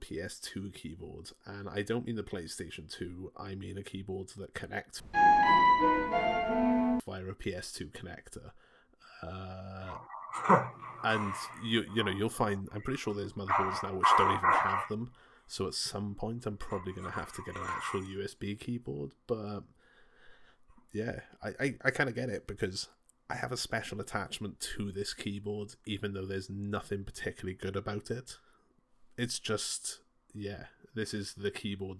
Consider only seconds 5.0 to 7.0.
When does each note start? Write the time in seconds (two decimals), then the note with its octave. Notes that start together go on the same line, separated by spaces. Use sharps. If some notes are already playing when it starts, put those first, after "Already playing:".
5.15 G#5
5.46 B5
5.78 D#4 B4
6.09 A3 F5
6.45 A3 B3